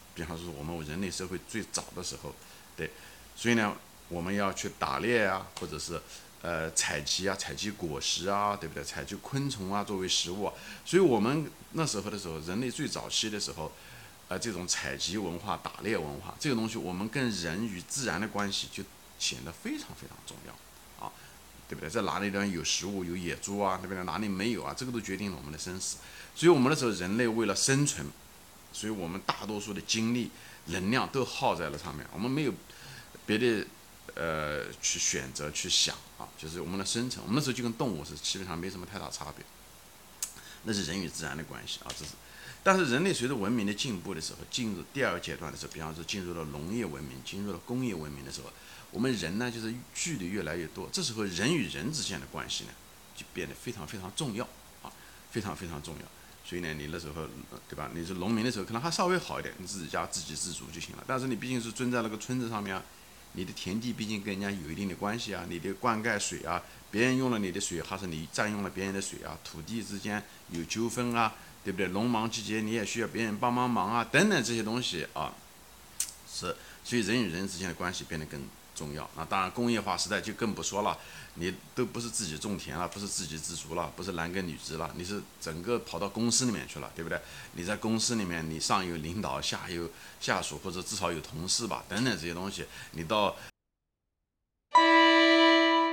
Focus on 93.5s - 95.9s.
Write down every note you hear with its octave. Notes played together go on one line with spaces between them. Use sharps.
E4 D5 B5